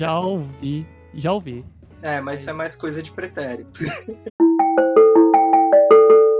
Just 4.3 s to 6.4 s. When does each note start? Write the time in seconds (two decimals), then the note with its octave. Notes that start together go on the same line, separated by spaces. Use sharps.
4.40 E4
4.59 G5
4.78 C5
4.96 A4
5.15 E4
5.34 G5
5.53 G5
5.73 D5
5.91 A4
6.10 A4